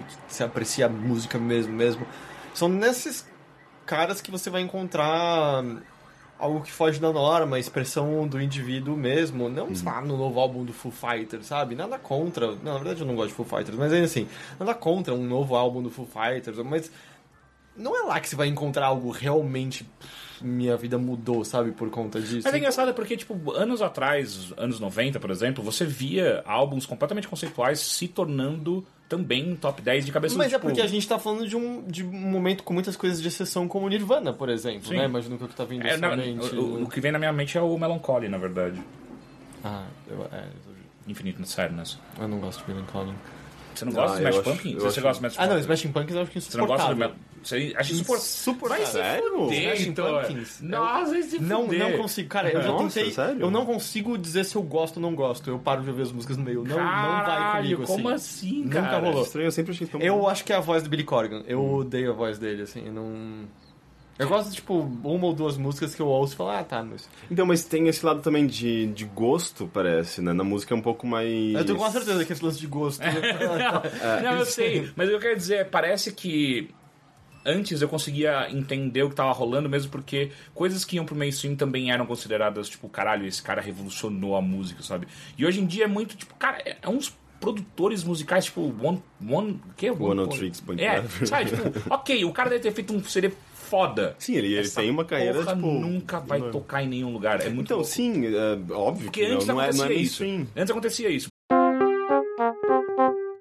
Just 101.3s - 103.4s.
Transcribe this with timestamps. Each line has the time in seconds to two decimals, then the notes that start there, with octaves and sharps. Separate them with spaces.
101.51 C4 F4
101.81 G4
102.10 C#4 G#4
102.39 A#3
102.63 G#4
102.69 C4 G4
102.88 G4
102.98 C4
103.08 G4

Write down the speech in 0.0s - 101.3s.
Que você aprecia a música mesmo, mesmo. São nesses caras que você vai encontrar algo que foge da norma, a expressão do indivíduo mesmo. Não sei lá, no novo álbum do Foo Fighters, sabe? Nada contra. Não, na verdade eu não gosto de Foo Fighters, mas ainda assim, nada contra um novo álbum do Foo Fighters, mas não é lá que você vai encontrar algo realmente. pff, Minha vida mudou, sabe? Por conta disso. Mas é engraçado porque, tipo, anos atrás, anos 90, por exemplo, você via álbuns completamente conceituais se tornando também top 10 de cabeça Mas é tipo, porque a gente tá falando de um, de um momento com muitas coisas de exceção, como Nirvana, por exemplo, Sim. né? Imagino que o que tá vindo É, na- mente. o, o que vem na minha mente é o Melancholy, na verdade. Ah, eu, é, Infinite Sadness. eu não gosto de Melancholy. Você não gosta Ah, de Smash eu acho- Pumpkins? eu Você acho- gosta de Smash Ah, não? Smashing Pumpkins eu acho que Você não gosta insuportável. Acha insuportável? Insuportável. Sério? Smashing Heitor. Pumpkins. Nossa, vai se Não, fuder. não consigo. Cara, eu já Nossa, tentei. sério? Eu não consigo dizer se eu gosto ou não gosto. Eu paro de ouvir as músicas no meio. Não, não vai Caralho, comigo como assim. assim, Nunca cara? rolou. Estranho, eu sempre achei tão Eu acho que é a voz do Billy Corgan. Eu odeio a voz dele, assim. eu Não. Eu gosto de, tipo, uma ou duas músicas que eu ouço e falo, ah, tá, mas. Então, mas tem esse lado também de, de gosto, parece, né? Na música é um pouco mais. Eu tenho quase certeza que esse lance de gosto. né? Não, eu sei, mas eu quero dizer, parece que antes eu conseguia entender o que tava rolando, mesmo porque coisas que iam pro mainstream também eram consideradas, tipo, caralho, esse cara revolucionou a música, sabe? E hoje em dia é muito, tipo, cara, é, é uns produtores musicais, tipo, One. One. O que? One on Tricks Point É, sabe, tipo, ok, o cara deve ter feito um CD foda. Sim, ele, ele tem uma carreira, porra tipo. nunca vai enorme. tocar em nenhum lugar. É muito Então, louco. sim, é óbvio Porque que não, antes não, é, acontecia não é isso. mainstream. Antes acontecia isso.